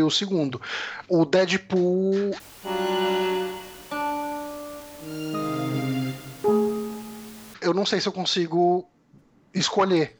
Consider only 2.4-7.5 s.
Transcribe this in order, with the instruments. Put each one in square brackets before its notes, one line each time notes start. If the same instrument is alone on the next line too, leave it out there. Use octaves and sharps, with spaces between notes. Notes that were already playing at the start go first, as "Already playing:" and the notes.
[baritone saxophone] F#3 [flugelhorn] G3 [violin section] D4 F4 F#6
[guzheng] D4
[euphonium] D#3 [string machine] F6
[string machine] C3 F5 [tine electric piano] G#3 D#5 D#6
[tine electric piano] C#3
[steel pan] A3 G#4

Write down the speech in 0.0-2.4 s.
o segundo. O Deadpool,